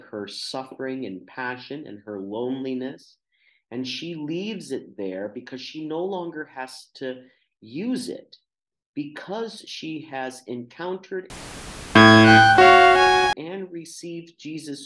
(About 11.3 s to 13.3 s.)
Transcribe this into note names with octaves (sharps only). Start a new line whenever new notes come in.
A2 G#6
G5 F#6
F#4 C#5 F5
G#5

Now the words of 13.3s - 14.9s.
and received Jesus,